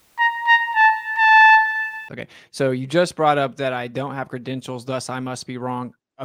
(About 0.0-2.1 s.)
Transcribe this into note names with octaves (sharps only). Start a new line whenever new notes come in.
A#5
A#5
A5
A5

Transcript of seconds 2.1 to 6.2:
Okay. So you just brought up that I don't have credentials, thus I must be wrong.